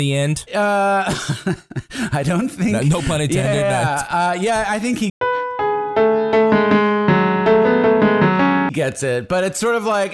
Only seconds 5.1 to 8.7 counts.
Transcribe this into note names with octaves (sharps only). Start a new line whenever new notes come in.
B4
G#4
A3
A3
G#3
G#3
F#3
A3
B3
A3
G#3
F#3
C#4